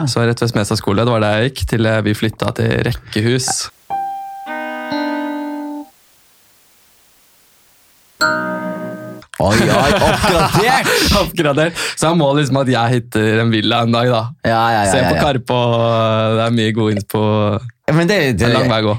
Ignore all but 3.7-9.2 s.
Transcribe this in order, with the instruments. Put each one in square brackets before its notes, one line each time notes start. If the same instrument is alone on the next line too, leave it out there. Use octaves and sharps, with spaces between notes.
[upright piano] G5
[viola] B3 D#4
[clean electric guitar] D4
[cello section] B2 F#3 G#3 [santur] D#4 [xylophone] F6 F#6